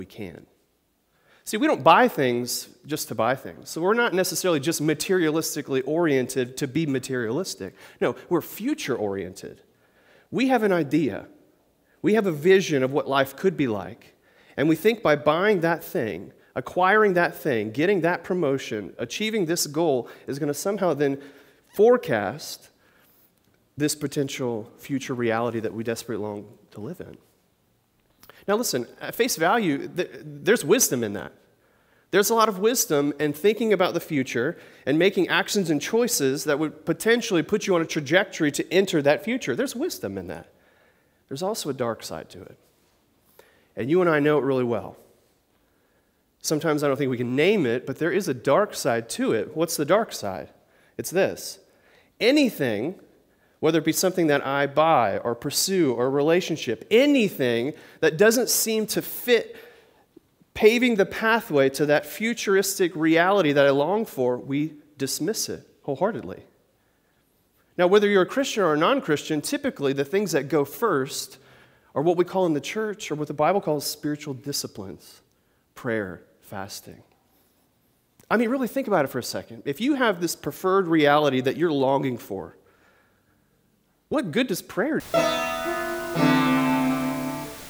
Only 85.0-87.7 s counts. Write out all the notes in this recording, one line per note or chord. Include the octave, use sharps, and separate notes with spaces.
B3 D#4 E5
F4
D3 E3 C4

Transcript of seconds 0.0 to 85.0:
we can. See, we don't buy things just to buy things. So we're not necessarily just materialistically oriented to be materialistic. No, we're future oriented. We have an idea, we have a vision of what life could be like. And we think by buying that thing, acquiring that thing, getting that promotion, achieving this goal is going to somehow then forecast this potential future reality that we desperately long to live in. Now, listen, at face value, there's wisdom in that. There's a lot of wisdom in thinking about the future and making actions and choices that would potentially put you on a trajectory to enter that future. There's wisdom in that. There's also a dark side to it. And you and I know it really well. Sometimes I don't think we can name it, but there is a dark side to it. What's the dark side? It's this anything whether it be something that I buy or pursue or a relationship, anything that doesn't seem to fit paving the pathway to that futuristic reality that I long for, we dismiss it wholeheartedly. Now, whether you're a Christian or a non Christian, typically the things that go first are what we call in the church or what the Bible calls spiritual disciplines prayer, fasting. I mean, really think about it for a second. If you have this preferred reality that you're longing for, what good does prayer